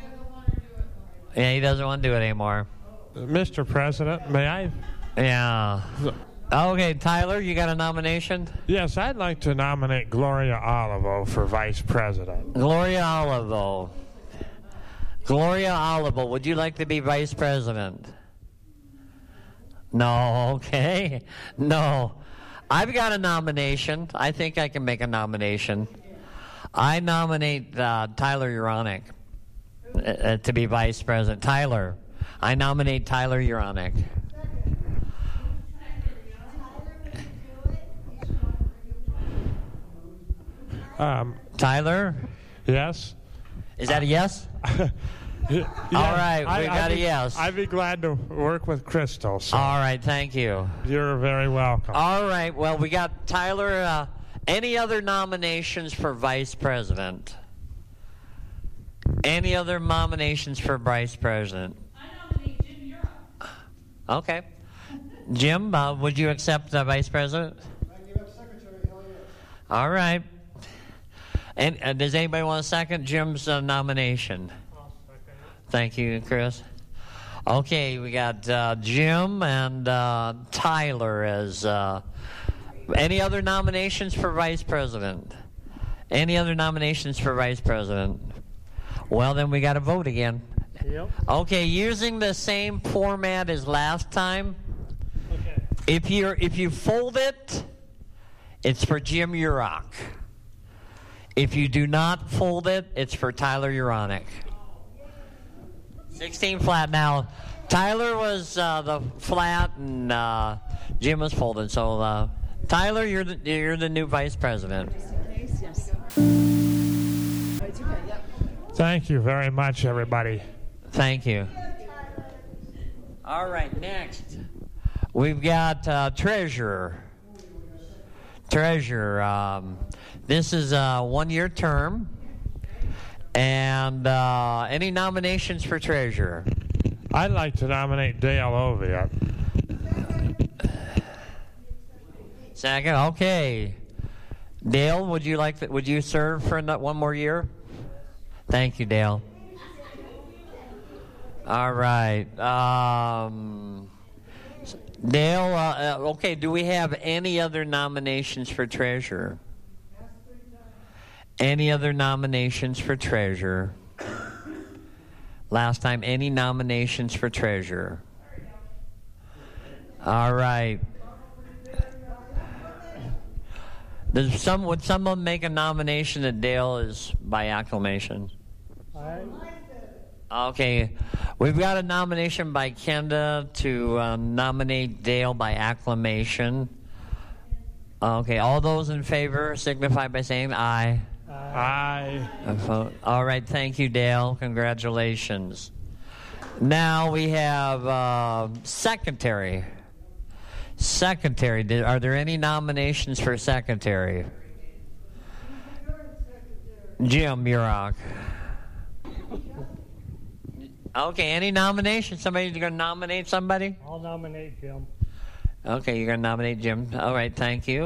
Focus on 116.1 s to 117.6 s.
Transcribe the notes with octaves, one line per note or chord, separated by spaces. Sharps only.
C2 A#2 F3 A3 D4